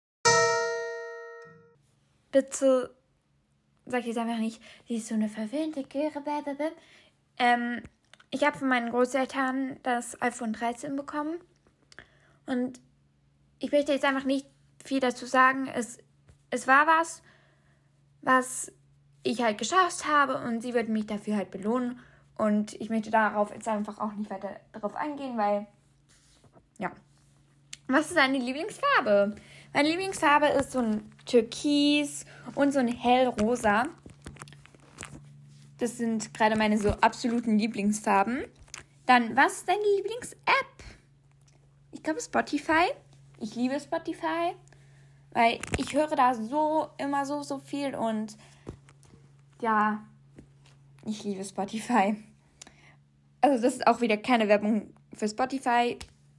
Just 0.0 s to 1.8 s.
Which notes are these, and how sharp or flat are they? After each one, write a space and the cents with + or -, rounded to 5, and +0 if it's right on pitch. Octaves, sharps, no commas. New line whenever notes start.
A#4 +0 E5 +0